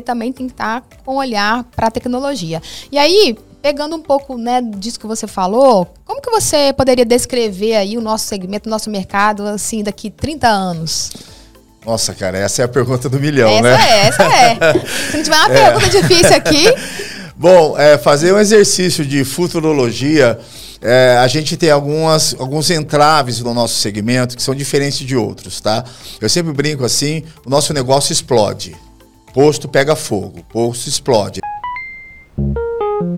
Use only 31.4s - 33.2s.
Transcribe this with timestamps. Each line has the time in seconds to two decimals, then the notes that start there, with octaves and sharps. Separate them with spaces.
31.43 G#5
31.64 B5
31.76 C7
32.38 C#2
32.56 A#4
32.81 G#4
33.01 F3